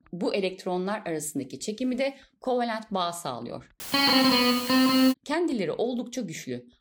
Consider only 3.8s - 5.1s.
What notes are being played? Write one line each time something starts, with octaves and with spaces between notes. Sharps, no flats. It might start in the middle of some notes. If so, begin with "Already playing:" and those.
C#4
B3
C4
C4
B3
C4
C4